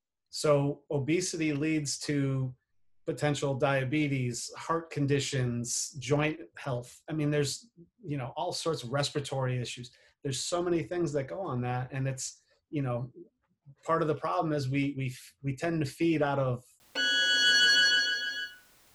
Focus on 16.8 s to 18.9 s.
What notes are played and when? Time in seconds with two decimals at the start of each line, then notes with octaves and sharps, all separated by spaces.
16.97 F#6 G#6